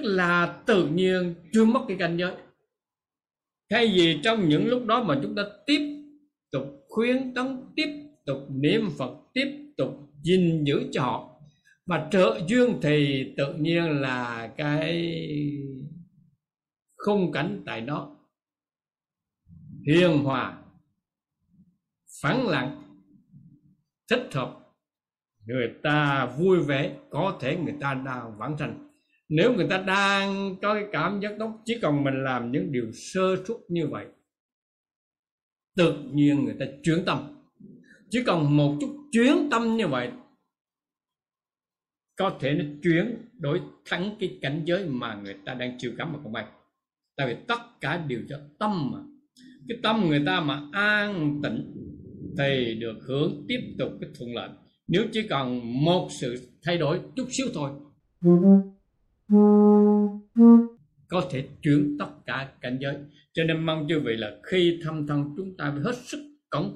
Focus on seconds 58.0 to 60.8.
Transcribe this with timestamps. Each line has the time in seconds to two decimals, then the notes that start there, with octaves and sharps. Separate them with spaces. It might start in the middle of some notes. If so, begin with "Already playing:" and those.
58.22 F3
58.41 G3
59.30 G#3
60.36 A#3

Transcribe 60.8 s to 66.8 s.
có thể chuyển tất cả cảnh giới. Cho nên mong chư vị là khi thăm thân chúng ta phải hết sức cẩn